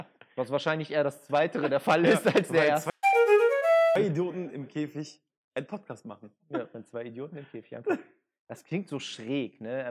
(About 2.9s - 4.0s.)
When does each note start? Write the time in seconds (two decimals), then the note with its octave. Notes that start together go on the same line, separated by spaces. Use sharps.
3.03 G5
3.14 A#4
3.26 G#4
3.39 A#4
3.50 C#5
3.63 E5